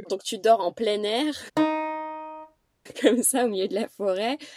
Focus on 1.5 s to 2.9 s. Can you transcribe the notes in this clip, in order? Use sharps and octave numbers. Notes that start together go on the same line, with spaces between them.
D#4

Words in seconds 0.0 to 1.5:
donc, tu dors en plein air